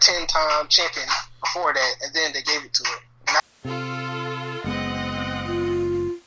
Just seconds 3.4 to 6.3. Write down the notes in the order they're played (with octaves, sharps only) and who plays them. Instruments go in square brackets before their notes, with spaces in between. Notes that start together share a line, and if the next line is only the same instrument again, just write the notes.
[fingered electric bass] C3 [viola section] F4 A4
[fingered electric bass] F#1 G#3 B3 [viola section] C4 D#5 F#5
[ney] F4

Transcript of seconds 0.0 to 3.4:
ten time champion before that, and then they gave it to her. Now